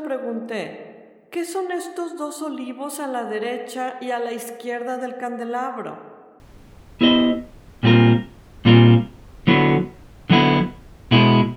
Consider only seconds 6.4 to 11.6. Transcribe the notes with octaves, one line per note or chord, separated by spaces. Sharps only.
B3 E4 G4 C5 D#5
A#2 G3 C4 F4 A#4
A#2 G3 C4 F4 A#4
D3 F#3 B3 E4
D3 F#3 B3 E4
B2 G#3 B3 E4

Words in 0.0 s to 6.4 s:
pregunté, ¿qué son estos dos olivos a la derecha y a la izquierda del candelabro?